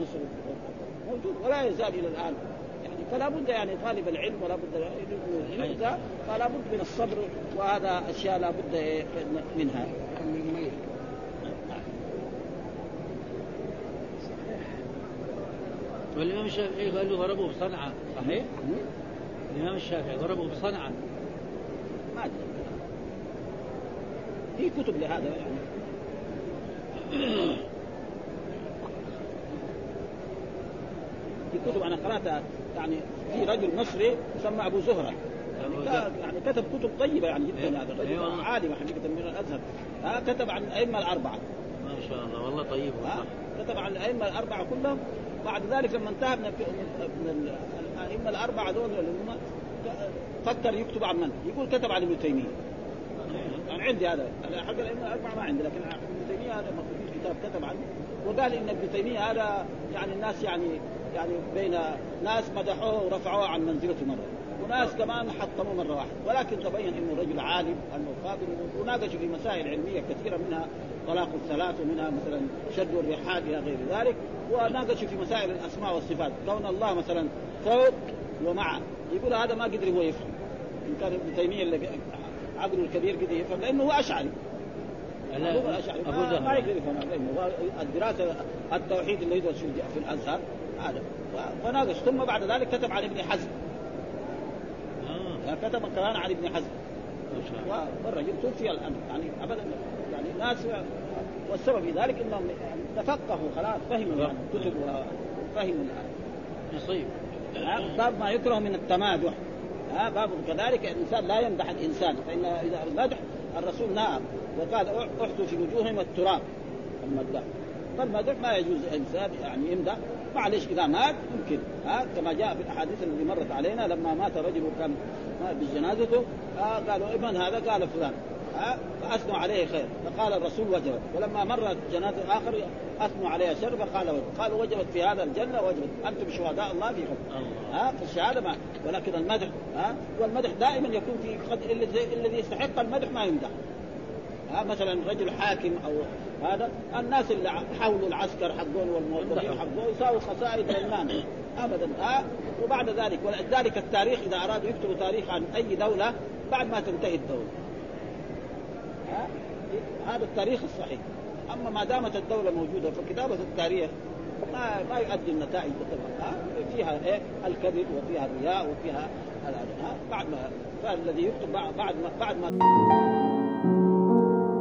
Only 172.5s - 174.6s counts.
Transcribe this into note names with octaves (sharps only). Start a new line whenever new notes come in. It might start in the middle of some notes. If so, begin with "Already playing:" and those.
Already playing: F#3 A#3
A#5
A2
G5
C#4
F#3
A#3